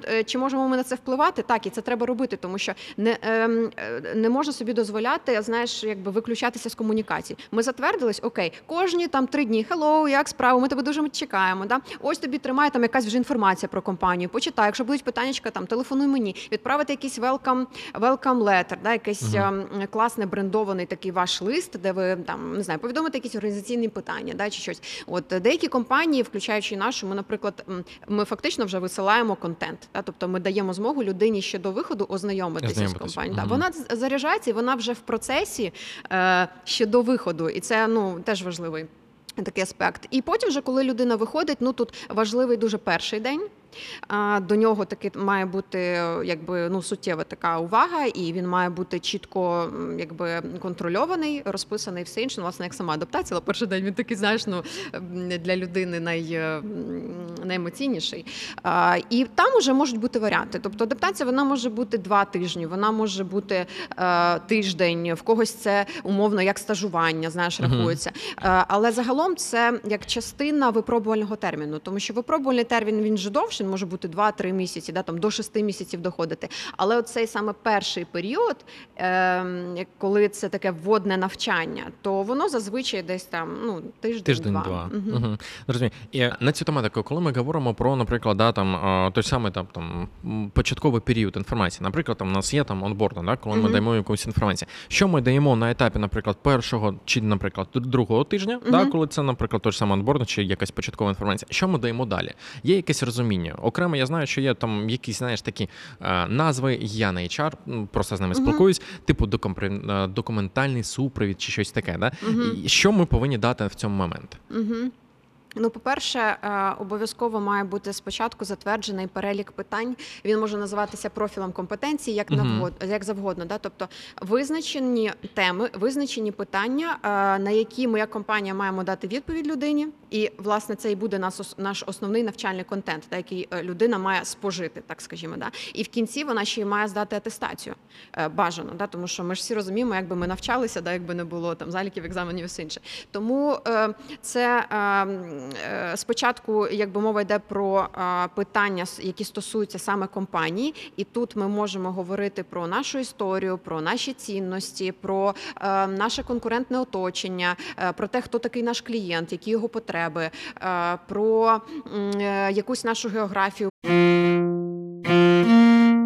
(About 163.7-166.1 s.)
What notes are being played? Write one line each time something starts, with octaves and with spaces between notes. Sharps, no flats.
F3
F3
A#3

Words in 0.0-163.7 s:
е, чи можемо ми на це впливати? Так, і це треба робити, тому що не, ем, е, не можна собі дозволяти, знаєш, якби виключатися з комунікації. Ми затвердились, окей, кожні там три дні. Hello, як справа? Ми тебе дуже чекаємо. Да? Ось тобі тримає там якась вже інформація про компанію. Почитай, якщо будуть питаннячка, там телефонуй мені, відправити якийсь welcome, welcome letter, да, якийсь ем, класний брендований такий ваш лист, де ви там не знаю, повідомите якісь організаційні питання, да, чи щось. От деякі компанії, включаючи нашу, ми, наприклад. Наприклад, ми фактично вже висилаємо контент. Та? Тобто ми даємо змогу людині ще до виходу ознайомитися з компанією. Мгм. Вона заряджається і вона вже в процесі е, ще до виходу. І це ну теж важливий. Такий аспект, і потім, вже коли людина виходить, ну тут важливий дуже перший день. До нього таки має бути якби ну суттєва така увага, і він має бути чітко якби контрольований, розписаний все інше. Ну, власне, як сама адаптація, але перший день він такий, знаєш, ну для людини най, е, найемоційніший. І там уже можуть бути варіанти. Тобто адаптація вона може бути два тижні, вона може бути е, тиждень, в когось це умовно як стажування, знаєш, рахується. Е, Але загалом це як частина випробувального терміну, тому що випробувальний термін він же довший, він може бути 2-3 місяці, да, там до 6 місяців доходити. Але оцей саме перший період, е, коли це таке вводне навчання, то воно зазвичай десь там ну, тиждень-два. Тиждень-два. Угу. Розумію. І на цю тематику, коли ми говоримо про, наприклад, да, там, той самий там, там, початковий період інформації, наприклад, там, у нас є там онбординг, да, коли ми даємо якусь інформацію. Що ми даємо на етапі, наприклад, першого чи, наприклад, другого тижня, да, коли це, наприклад, той ж самий онбординг чи якась початкова інформація. Що ми даємо далі? Є якесь розуміння. Окремо, я знаю, що є там якісь, знаєш, такі е, назви, я не HR, просто з ними Мгм. спілкуюсь, типу е, документальний супровід чи щось таке. Да? І що ми повинні дати в цьому момент? Угу. Ну, по-перше, е, обов'язково має бути спочатку затверджений перелік питань. Він може називатися профілем компетенції, як навгод, як завгодно. Да? Тобто визначені теми, визначені питання, е, на які ми як компанія маємо дати відповідь людині. І власне це і буде наш, наш основний навчальний контент, да, який е, людина має спожити, так скажімо. Да? І в кінці вона ще й має здати атестацію бажано, да? тому що ми ж всі розуміємо, якби ми навчалися, да, якби не було там заліків, екзаменів і все інше. Тому це е, е, спочатку, якби мова йде про е, питання, які стосуються саме компанії, і тут ми можемо говорити про нашу історію, про наші цінності, про е, наше конкурентне оточення, е, про те, хто такий наш клієнт, які його потреби, е, про е, якусь нашу географію